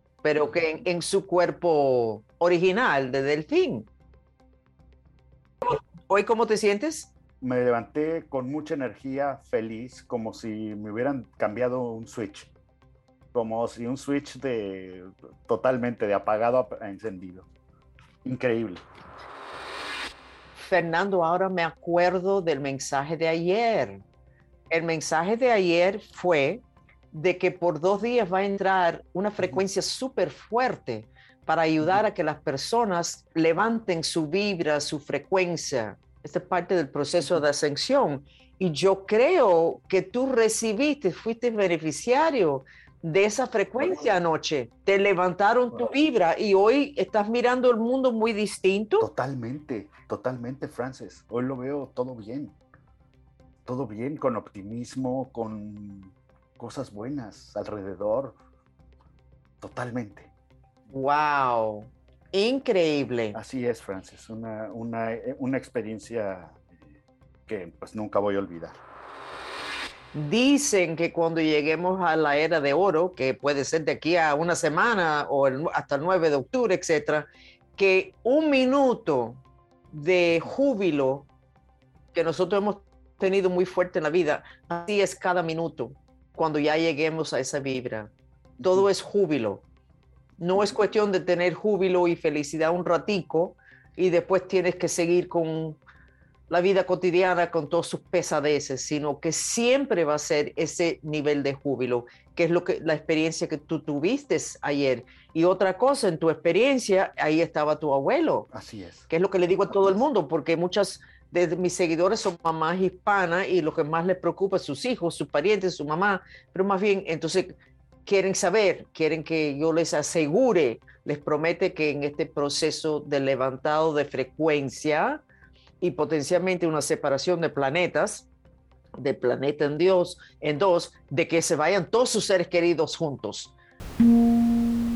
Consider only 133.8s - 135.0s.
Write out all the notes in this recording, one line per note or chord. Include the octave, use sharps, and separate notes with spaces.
A#3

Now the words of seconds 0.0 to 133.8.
pero que en, en su cuerpo original de delfín. ¿Hoy cómo te sientes? Me levanté con mucha energía, feliz, como si me hubieran cambiado un switch, como si un switch de totalmente de apagado a encendido. Increíble. Fernando, ahora me acuerdo del mensaje de ayer. El mensaje de ayer fue de que por dos días va a entrar una frecuencia súper fuerte para ayudar a que las personas levanten su vibra, su frecuencia esta es parte del proceso de ascensión. Y yo creo que tú recibiste, fuiste beneficiario de esa frecuencia anoche. Te levantaron tu vibra y hoy estás mirando el mundo muy distinto. Totalmente, totalmente, Frances. Hoy lo veo todo bien. Todo bien, con optimismo, con cosas buenas alrededor. Totalmente. Wow. Increíble. Así es, Francis, una, una, una experiencia eh, que pues nunca voy a olvidar. Dicen que cuando lleguemos a la era de oro, que puede ser de aquí a una semana o hasta el 9 de octubre, etcétera, que un minuto de júbilo que nosotros hemos tenido muy fuerte en la vida, así es cada minuto cuando ya lleguemos a esa vibra. Todo es júbilo. No es cuestión de tener júbilo y felicidad un ratico y después tienes que seguir con la vida cotidiana con todos sus pesadeces, sino que siempre va a ser ese nivel de júbilo, que es lo que la experiencia que tú tuviste ayer. Y otra cosa, en tu experiencia, ahí estaba tu abuelo. Así es. Que es lo que le digo a todo el mundo, porque muchas de mis seguidores son mamás hispanas y lo que más les preocupa es sus hijos, sus parientes, su mamá, pero más bien, entonces quieren saber, quieren que yo les asegure, les promete que en este proceso de levantado de frecuencia y potencialmente una separación de planetas, de planeta en Dios, en dos, de que se vayan todos sus seres queridos juntos.